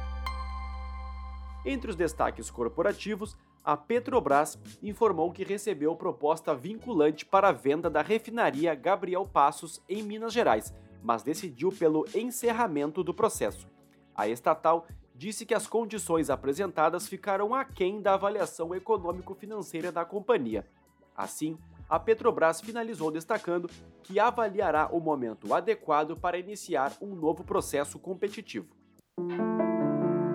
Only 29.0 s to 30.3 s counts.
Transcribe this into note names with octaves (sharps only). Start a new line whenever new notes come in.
F3
A3
E4
D3
F3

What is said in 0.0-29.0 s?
Entre os destaques corporativos, a Petrobras informou que recebeu proposta vinculante para a venda da refinaria Gabriel Passos em Minas Gerais, mas decidiu pelo encerramento do processo. A estatal disse que as condições apresentadas ficaram aquém da avaliação econômico-financeira da companhia. Assim, a Petrobras finalizou destacando que avaliará o momento adequado para iniciar um novo processo competitivo